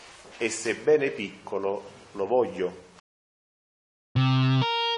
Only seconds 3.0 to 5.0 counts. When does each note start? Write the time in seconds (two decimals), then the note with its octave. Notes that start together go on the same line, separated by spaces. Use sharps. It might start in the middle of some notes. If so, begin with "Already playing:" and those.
4.16 C3
4.62 A#4